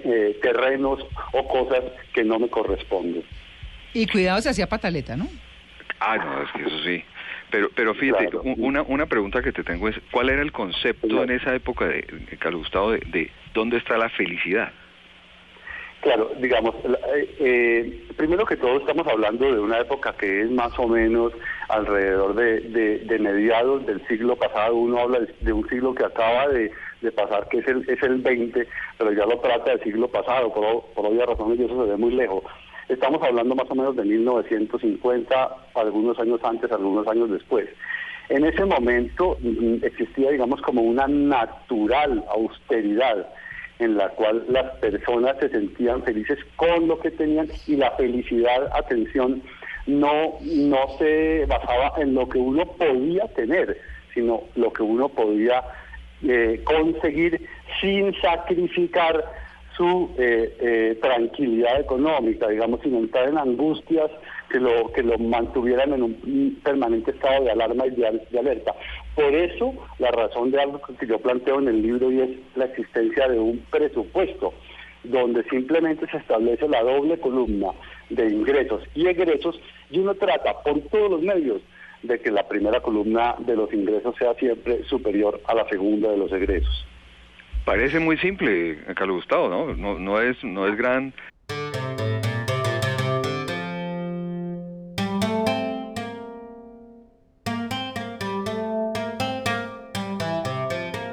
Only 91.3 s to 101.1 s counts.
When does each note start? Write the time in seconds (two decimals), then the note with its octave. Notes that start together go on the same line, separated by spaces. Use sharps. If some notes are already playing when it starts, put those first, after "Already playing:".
91.49 D3
91.74 C3
91.98 A2
92.23 A#2
92.48 C3
92.64 A#2
92.82 C3
92.98 C3
93.24 D3
93.48 F3
94.98 G3
95.22 A3
95.47 C4
95.96 A#3
97.46 A#3
97.71 C4
97.96 A#3
98.21 G3
98.46 A3
98.95 A#3
99.20 C4
99.46 A#3
99.95 G3
100.20 E3
100.45 C3
100.70 F3
100.94 A#3